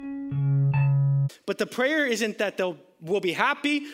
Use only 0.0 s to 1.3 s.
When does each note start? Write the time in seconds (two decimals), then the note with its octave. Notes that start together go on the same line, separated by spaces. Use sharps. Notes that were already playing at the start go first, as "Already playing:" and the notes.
Already playing: C#4
0.31 C#3
0.74 C#3 A5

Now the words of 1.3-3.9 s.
but the prayer isn't that they'll will be happy.